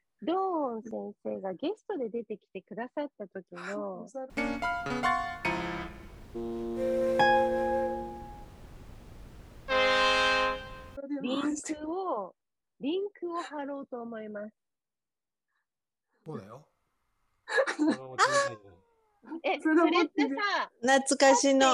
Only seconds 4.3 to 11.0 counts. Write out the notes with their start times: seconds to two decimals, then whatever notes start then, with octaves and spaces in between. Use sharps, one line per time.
4.37 A#3 C#4 D4 C#7
4.62 F5 B5 F6
4.86 C#3 B3
5.03 F5 F#5 C6 C#6 A6
5.45 C#2 F3 E4 A#5 C#7 D#7
6.35 A#2
6.77 C5
7.19 G#5
9.70 G#3 C4 C5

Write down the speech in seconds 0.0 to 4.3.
ドーン先生がゲストで出てきてくださった時の